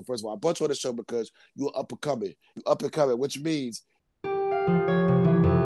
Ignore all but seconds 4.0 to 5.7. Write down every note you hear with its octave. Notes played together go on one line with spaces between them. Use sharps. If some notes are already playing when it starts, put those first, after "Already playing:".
G4
F5
F3
C#5
C3
E3
F2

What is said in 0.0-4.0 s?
First of all, I brought you on the show because you're up and coming. You up and coming, which means